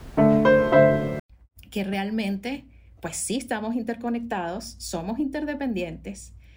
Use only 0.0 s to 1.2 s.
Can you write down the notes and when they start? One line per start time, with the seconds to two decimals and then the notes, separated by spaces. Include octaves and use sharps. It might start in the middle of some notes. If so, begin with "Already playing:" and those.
0.17 D3 A3
0.45 C5
0.72 D3 A3 C5 E5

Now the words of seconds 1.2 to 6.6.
que realmente, pues sí estamos interconectados, somos interdependientes